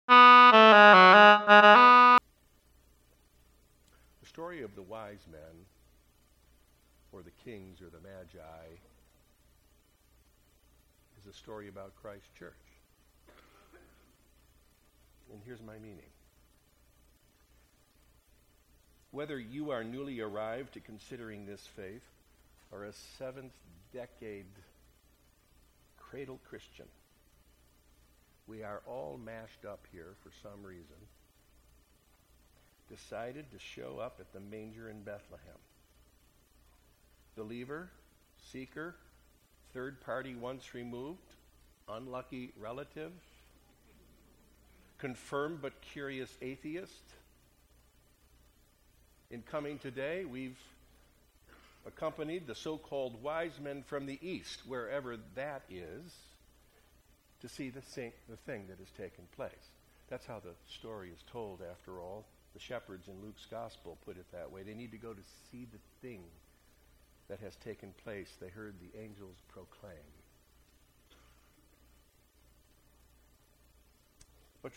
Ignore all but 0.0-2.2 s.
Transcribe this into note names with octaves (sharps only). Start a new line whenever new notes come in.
B3
A3
G#3
F#3
G#3
G#3
G#3
B3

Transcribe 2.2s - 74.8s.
The story of the wise men, or the kings, or the magi, is a story about Christ Church. And here's my meaning. Whether you are newly arrived to considering this faith or a seventh decade cradle Christian, we are all mashed up here for some reason, decided to show up at the manger in Bethlehem. Believer, seeker, third party once removed, unlucky relative, confirmed but curious atheist. In coming today, we've accompanied the so called wise men from the east, wherever that is, to see the, thing, the thing that has taken place. That's how the story is told, after all. The shepherds in Luke's gospel put it that way. They need to go to see the thing that has taken place, they heard the angels proclaim. But